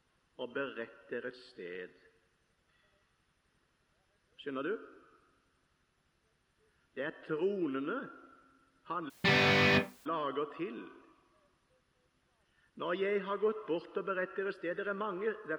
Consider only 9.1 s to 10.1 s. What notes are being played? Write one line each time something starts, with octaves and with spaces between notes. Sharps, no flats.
G3 B3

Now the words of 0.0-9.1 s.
og beredt et sted Skjønner du? Det er tronene han